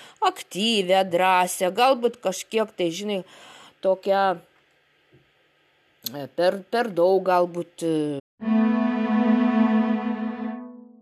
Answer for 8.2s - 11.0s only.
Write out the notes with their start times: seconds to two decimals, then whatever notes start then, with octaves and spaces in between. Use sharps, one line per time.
8.44 A3 B3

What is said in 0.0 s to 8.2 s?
Aktyvę, drąsią, galbūt kažkiek tai, žinai, tokia e, per, per daug galbūt e,